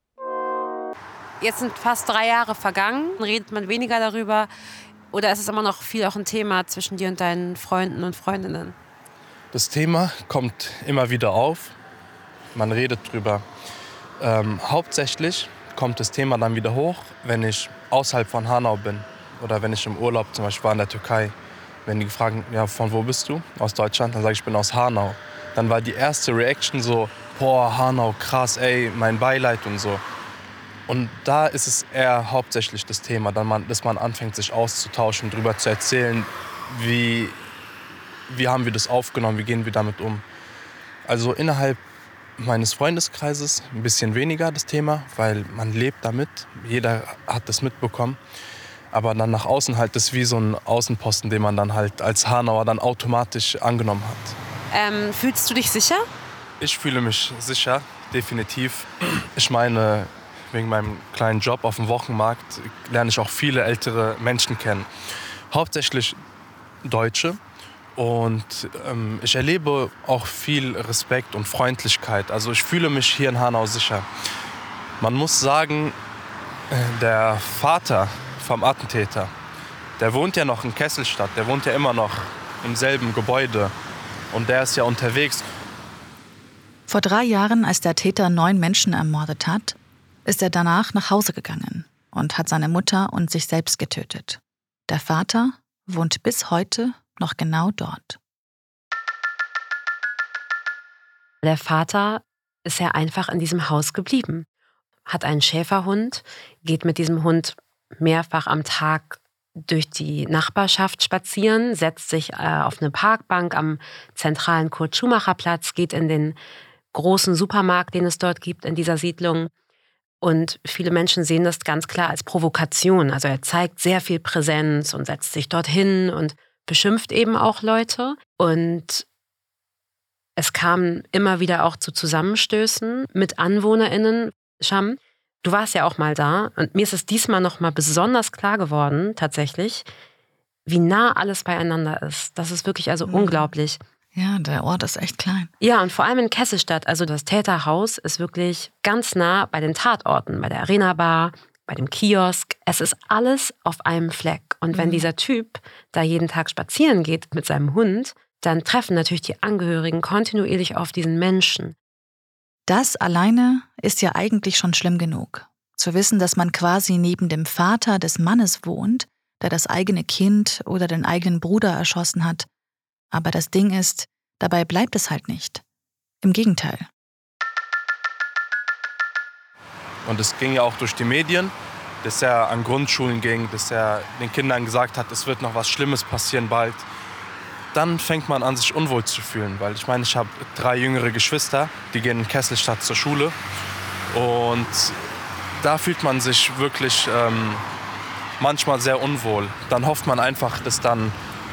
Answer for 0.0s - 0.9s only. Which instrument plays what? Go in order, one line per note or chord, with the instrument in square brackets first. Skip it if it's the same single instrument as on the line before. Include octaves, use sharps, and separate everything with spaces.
[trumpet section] A#3 D#4 F#4 C5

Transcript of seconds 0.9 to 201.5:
jetzt sind fast drei Jahre vergangen, redet man weniger darüber oder ist es immer noch viel auch ein Thema zwischen dir und deinen Freunden und Freundinnen? Das Thema kommt immer wieder auf. Man redet drüber. Ähm, hauptsächlich kommt das Thema dann wieder hoch, wenn ich außerhalb von Hanau bin oder wenn ich im Urlaub zum Beispiel war in der Türkei. Wenn die fragen, ja, von wo bist du? Aus Deutschland? Dann sage ich, ich bin aus Hanau. Dann war die erste Reaction so, boah, Hanau, krass, ey, mein Beileid und so. Und da ist es eher hauptsächlich das Thema, dass man anfängt, sich auszutauschen, darüber zu erzählen, wie, wie haben wir das aufgenommen, wie gehen wir damit um. Also innerhalb meines Freundeskreises ein bisschen weniger das Thema, weil man lebt damit, jeder hat das mitbekommen. Aber dann nach außen halt das wie so ein Außenposten, den man dann halt als Hanauer dann automatisch angenommen hat. Ähm, fühlst du dich sicher? Ich fühle mich sicher, definitiv. Ich meine, wegen meinem kleinen Job auf dem Wochenmarkt lerne ich auch viele ältere Menschen kennen. Hauptsächlich Deutsche. Und ähm, ich erlebe auch viel Respekt und Freundlichkeit. Also ich fühle mich hier in Hanau sicher. Man muss sagen, äh, der Vater vom Attentäter, der wohnt ja noch in Kesselstadt, der wohnt ja immer noch im selben Gebäude. Und der ist ja unterwegs. Vor drei Jahren, als der Täter neun Menschen ermordet hat, ist er danach nach Hause gegangen und hat seine Mutter und sich selbst getötet. Der Vater wohnt bis heute noch genau dort. Der Vater ist ja einfach in diesem Haus geblieben, hat einen Schäferhund, geht mit diesem Hund mehrfach am Tag durch die Nachbarschaft spazieren, setzt sich äh, auf eine Parkbank am zentralen Kurt-Schumacher-Platz, geht in den großen Supermarkt, den es dort gibt in dieser Siedlung. Und viele Menschen sehen das ganz klar als Provokation. Also er zeigt sehr viel Präsenz und setzt sich dorthin und beschimpft eben auch Leute. Und es kam immer wieder auch zu Zusammenstößen mit AnwohnerInnen. Scham, du warst ja auch mal da und mir ist es diesmal nochmal besonders klar geworden, tatsächlich, wie nah alles beieinander ist. Das ist wirklich also mhm. unglaublich. Ja, der Ort ist echt klein. Ja, und vor allem in Kesselstadt. Also das Täterhaus ist wirklich ganz nah bei den Tatorten, bei der Arena Bar, bei dem Kiosk. Es ist alles auf einem Fleck. Und wenn mhm. dieser Typ da jeden Tag spazieren geht mit seinem Hund, dann treffen natürlich die Angehörigen kontinuierlich auf diesen Menschen. Das alleine ist ja eigentlich schon schlimm genug. Zu wissen, dass man quasi neben dem Vater des Mannes wohnt, der das eigene Kind oder den eigenen Bruder erschossen hat, aber das Ding ist, dabei bleibt es halt nicht. Im Gegenteil. Und es ging ja auch durch die Medien, dass er an Grundschulen ging, dass er den Kindern gesagt hat, es wird noch was Schlimmes passieren bald. Dann fängt man an, sich unwohl zu fühlen, weil ich meine, ich habe drei jüngere Geschwister, die gehen in Kesselstadt zur Schule. Und da fühlt man sich wirklich ähm, manchmal sehr unwohl. Dann hofft man einfach, dass dann